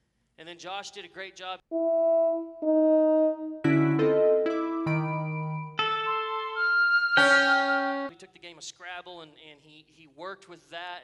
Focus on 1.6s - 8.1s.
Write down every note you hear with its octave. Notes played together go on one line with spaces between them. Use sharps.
E4
D#4
D3 C#4 E4 F#4 B6 D7
C4 F4 A4 D#5
E4 D6
D#3 B5 D7
A4
C6
F6
C#4 G5